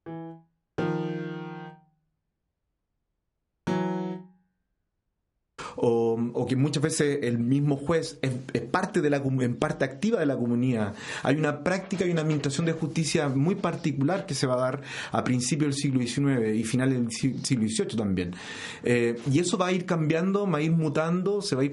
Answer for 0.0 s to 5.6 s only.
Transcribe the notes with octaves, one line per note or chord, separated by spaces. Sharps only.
E3
D#3 F3
E3 F#3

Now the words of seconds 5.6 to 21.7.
o, que muchas veces el mismo juez es, parte de la, en parte activa de la comunidad. Hay una práctica y una administración de justicia muy particular que se va a dar a principios del siglo XIX y finales del siglo XVIII también. Eh, y eso va a ir cambiando, va a ir mutando, se va a ir